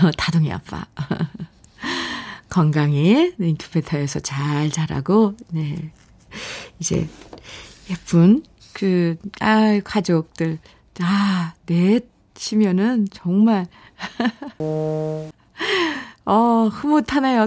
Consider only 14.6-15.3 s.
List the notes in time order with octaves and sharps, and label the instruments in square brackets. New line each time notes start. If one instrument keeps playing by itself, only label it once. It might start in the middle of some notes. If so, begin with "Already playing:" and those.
Already playing: [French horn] D#3